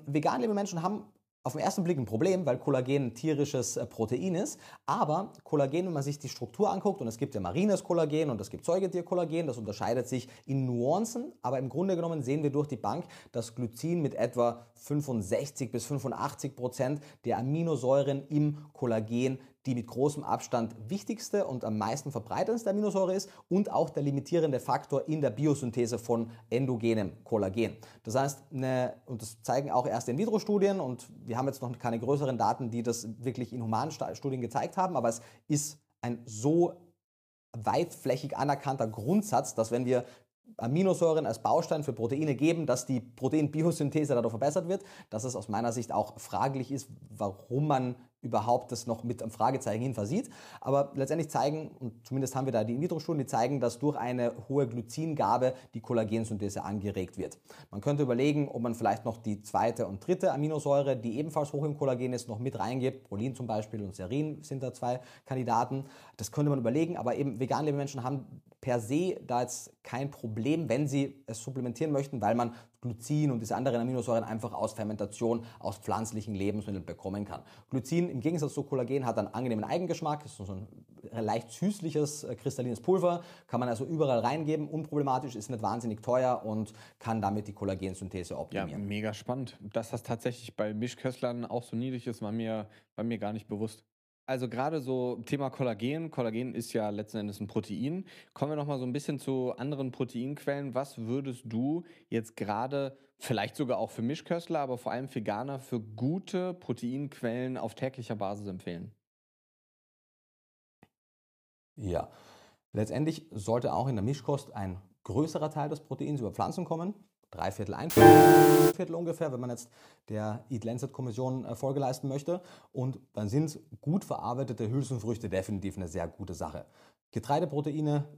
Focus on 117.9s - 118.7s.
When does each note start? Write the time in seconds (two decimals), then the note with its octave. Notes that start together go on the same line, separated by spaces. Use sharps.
117.97 D3 D#3 E4 F4 G5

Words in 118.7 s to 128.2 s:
Viertel ungefähr, wenn man jetzt der Eat Lancet Kommission äh, Folge leisten möchte. Und dann sind gut verarbeitete Hülsenfrüchte definitiv eine sehr gute Sache. Getreideproteine,